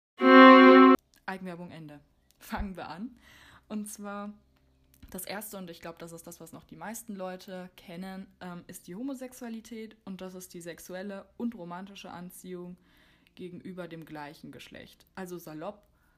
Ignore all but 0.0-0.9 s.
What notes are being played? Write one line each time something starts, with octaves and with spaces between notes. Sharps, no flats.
C4 F#4